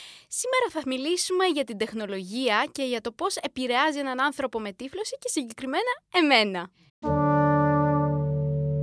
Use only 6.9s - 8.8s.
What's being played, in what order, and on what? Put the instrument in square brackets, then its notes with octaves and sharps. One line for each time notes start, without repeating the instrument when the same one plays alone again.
[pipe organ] D#2 D3 F#3 [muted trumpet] D4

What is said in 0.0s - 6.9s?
Σήμερα θα μιλήσουμε για την τεχνολογία και για το πώς επηρεάζει έναν άνθρωπο με τύφλωση και συγκεκριμένα εμένα.